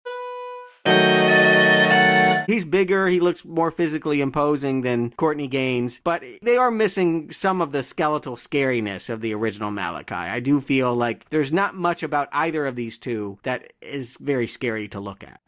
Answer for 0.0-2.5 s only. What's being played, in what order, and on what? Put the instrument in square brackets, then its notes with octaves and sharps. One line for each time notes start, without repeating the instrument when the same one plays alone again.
[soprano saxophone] B4
[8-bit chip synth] D#3 F#3 A3 [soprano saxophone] F#4 [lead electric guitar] D#5 [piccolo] G6
[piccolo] A6
[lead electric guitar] F#5